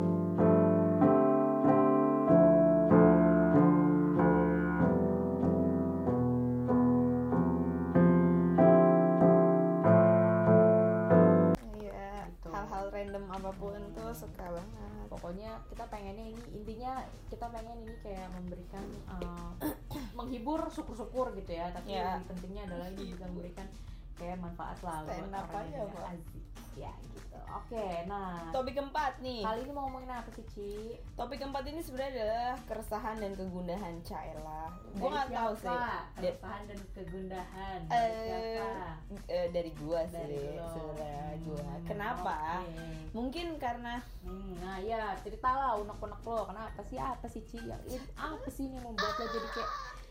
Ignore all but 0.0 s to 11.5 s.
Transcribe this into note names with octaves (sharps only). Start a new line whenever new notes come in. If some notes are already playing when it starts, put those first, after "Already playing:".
Already playing: G2 F3 A3
G2 F3 A3
D3 A3 C4 G4
D3 A3 C4 G4
D2 D3 F3 A3 E4
D2 D3 F3 A3 E4
D2 D3 F3
D2 D3 F3
F2 C3 E3 G3 B3
F2 C3 E3 G3 B3
E2 B2 B3
E2 B2 B3
E2 C3 F3
E2 C3 F3
D3 F3 C4 E4 G4
D3 F3 C4 E4 G4
A2 F3 A3
A2 F3 A3
G2 F3 B3 E4 A4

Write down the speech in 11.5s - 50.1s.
iya Gitu. hal-hal random apa pun Hmm. tuh suka banget Pokoknya kita pengennya ini intinya kita pengen ini kayak memberikan uh, menghibur syukur-syukur gitu ya. Tapi Iya. lebih pentingnya adalah ini bisa memberikan kayak manfaat lah buat Stand up orang aja, asik. Ya gitu. Oke, nah topik keempat nih kali ini mau ngomongin apa sih Ci? topik keempat ini sebenarnya adalah keresahan dan kegundahan Caela gue nggak tahu siapa? sih Keresahan dan kegundahan. Dari eh siapa? eh, dari gua Dari sih sebenarnya gua Hmm, kenapa oke. mungkin karena Hmm, nah ya ceritalah unek-unek lo kenapa sih apa sih Ci ini apa sih ini membuat lo jadi kayak